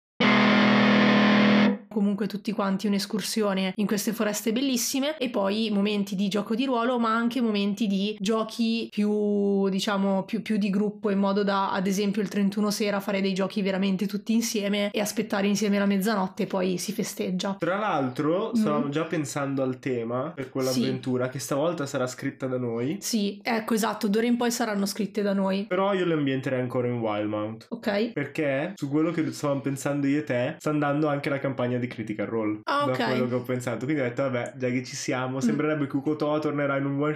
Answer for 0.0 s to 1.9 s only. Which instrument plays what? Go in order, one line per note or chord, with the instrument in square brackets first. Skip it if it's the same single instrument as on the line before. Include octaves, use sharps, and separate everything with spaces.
[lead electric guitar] G#3 B3